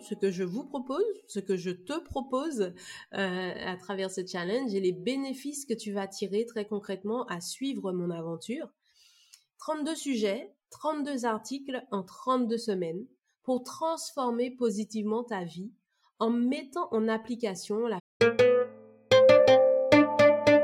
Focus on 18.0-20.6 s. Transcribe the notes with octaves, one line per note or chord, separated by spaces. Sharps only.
A#3
B3
C4
D4
C4
D4
D4
D4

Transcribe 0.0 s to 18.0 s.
ce que je vous propose, ce que je te propose euh, à travers ce challenge et les bénéfices que tu vas tirer très concrètement à suivre mon aventure. 32 sujets, 32 articles en 32 semaines pour transformer positivement ta vie en mettant en application la